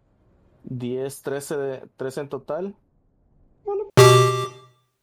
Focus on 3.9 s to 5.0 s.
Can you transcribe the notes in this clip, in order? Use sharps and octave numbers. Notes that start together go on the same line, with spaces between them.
B2 G4 D6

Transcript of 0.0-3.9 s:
10, 13, de, 13 en total.